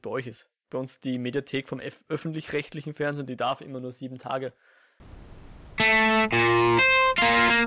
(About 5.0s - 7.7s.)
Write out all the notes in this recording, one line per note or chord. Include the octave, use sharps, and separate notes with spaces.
A3
A#2
C5
A#3 F4
A#3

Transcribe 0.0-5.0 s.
bei euch ist, bei uns die Mediathek vom öffentlich-rechtlichen Fernsehen, die darf immer nur sieben Tage